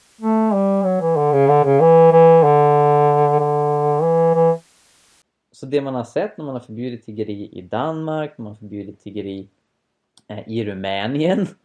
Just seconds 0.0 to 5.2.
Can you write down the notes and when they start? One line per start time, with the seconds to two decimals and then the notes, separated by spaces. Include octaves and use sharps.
0.21 A3
0.53 G3
0.84 F#3
1.01 E3
1.17 D3
1.32 C#3
1.49 D3
1.64 C#3
1.81 E3
2.12 E3
2.44 D3
3.39 D3
4.03 E3
4.34 E3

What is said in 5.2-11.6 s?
Så det man har sett när man har förbjudit tiggeri i Danmark, när man har förbjudit tiggeri eh, i Rumänien,